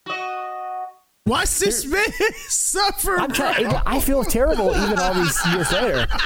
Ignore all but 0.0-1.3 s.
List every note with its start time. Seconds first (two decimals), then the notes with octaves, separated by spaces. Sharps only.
0.06 F#4 D#5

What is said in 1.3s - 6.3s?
watch this man suffer. I'm trying. I feel terrible even all these years later,